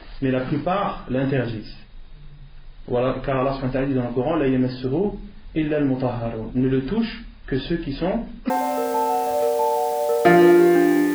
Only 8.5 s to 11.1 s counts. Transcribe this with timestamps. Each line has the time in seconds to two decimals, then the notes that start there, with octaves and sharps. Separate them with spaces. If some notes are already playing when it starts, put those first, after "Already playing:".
Already playing: C4 F#5 A5
8.61 D5
8.77 A#4
8.94 A5
9.09 F#5
9.26 D5
9.42 A#4
9.59 A5
9.77 F#5
9.92 D5
10.09 A#4
10.25 F3 D4
10.42 B4
10.59 G4
10.75 D4
10.92 D4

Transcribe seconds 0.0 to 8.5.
mais la plupart l'interdisent. Car Allah dit dans le Coran, la ne le touche que ceux qui sont